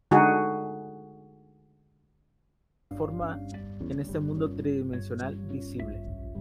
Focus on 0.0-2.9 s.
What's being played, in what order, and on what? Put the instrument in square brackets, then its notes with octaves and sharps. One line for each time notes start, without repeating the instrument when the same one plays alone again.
[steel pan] D3 G#3 D#4 F#4 G#4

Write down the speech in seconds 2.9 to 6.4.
forma en este mundo tridimensional visible.